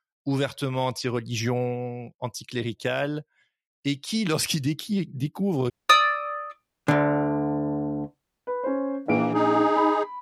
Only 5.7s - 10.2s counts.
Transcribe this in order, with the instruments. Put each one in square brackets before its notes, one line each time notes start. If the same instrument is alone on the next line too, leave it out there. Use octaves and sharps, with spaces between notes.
[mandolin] D5 D#6 E6
[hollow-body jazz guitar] D2 D3
[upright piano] B4
C#4 C5
[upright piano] A#1 D7 [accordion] E3 A#3
[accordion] D#4 G#4
[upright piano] B5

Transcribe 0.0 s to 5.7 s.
ouvertement anti-religion, anti-clérical, et qui, lorsqu'il découvre